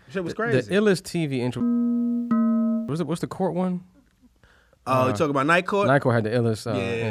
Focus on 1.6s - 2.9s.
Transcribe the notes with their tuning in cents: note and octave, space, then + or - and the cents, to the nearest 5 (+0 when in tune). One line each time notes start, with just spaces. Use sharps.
A#3 +40
A#3 -40